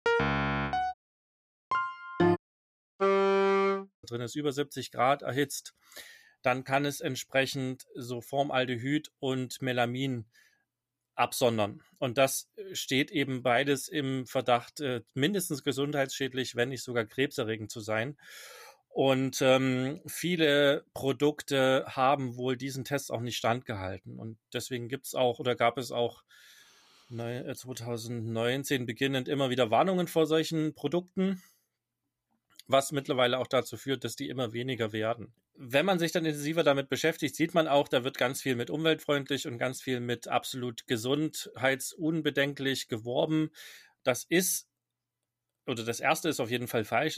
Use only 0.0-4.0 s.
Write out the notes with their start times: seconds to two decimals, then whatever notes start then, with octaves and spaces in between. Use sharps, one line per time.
0.06 A#4
0.19 C#2
0.73 F#5
1.71 C6 F6
2.20 G#2 F3 F4
3.02 G3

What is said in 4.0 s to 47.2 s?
drin ist, über 70 Grad erhitzt, dann kann es entsprechend so Formaldehyd und Melamin absondern. Und das steht eben beides im Verdacht, äh, mindestens gesundheitsschädlich, wenn nicht sogar krebserregend zu sein. Und ähm, viele Produkte haben wohl diesen Test auch nicht standgehalten. Und deswegen gibt's auch oder gab es auch 2019 beginnend immer wieder Warnungen vor solchen Produkten was mittlerweile auch dazu führt, dass die immer weniger werden. Wenn man sich dann intensiver damit beschäftigt, sieht man auch, da wird ganz viel mit umweltfreundlich und ganz viel mit absolut gesundheitsunbedenklich geworben. Das ist, oder das erste ist auf jeden Fall falsch,